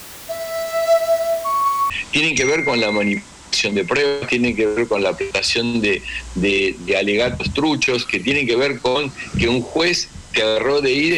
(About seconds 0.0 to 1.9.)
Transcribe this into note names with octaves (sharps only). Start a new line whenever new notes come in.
E5
C#6
C#6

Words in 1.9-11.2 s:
tienen que ver con la manipulación de pruebas, tienen que ver con la aplicación de, de, alegatos truchos, que tienen que ver con que un juez te agarró de ida